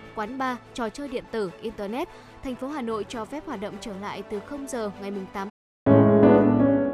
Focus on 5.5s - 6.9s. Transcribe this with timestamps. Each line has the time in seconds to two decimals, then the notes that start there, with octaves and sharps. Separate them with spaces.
5.86 A2 G#3 C#4
6.23 B3 D4
6.59 C#4